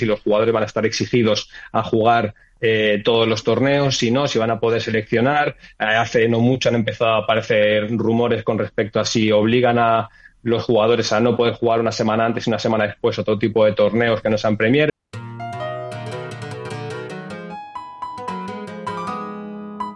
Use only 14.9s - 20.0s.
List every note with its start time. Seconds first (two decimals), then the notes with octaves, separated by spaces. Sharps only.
15.13 A#2
15.40 F5
15.53 B2
15.60 D#5
15.66 F5
15.92 A#2 D3
16.06 D3
16.11 B2 D#3
16.31 A#2 D3
16.42 D3
16.51 B2
16.65 D#3
16.70 A#2 D3
16.90 B2 D#3
17.10 D#3 F#3
17.30 F3 G#3
17.50 G#5
17.75 B5
18.02 B5
18.18 B3
18.28 F#3 A#3 B5
18.48 G#3 B3
18.67 F3 G#3
18.87 F3 G#3 B5
18.97 D6
19.07 G#3 B3 D#6
19.80 B5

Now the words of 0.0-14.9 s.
si los jugadores van a estar exigidos a jugar eh, todos los torneos, si no, si van a poder seleccionar. Eh, hace no mucho han empezado a aparecer rumores con respecto a si obligan a los jugadores a no poder jugar una semana antes y una semana después otro tipo de torneos que no sean Premier.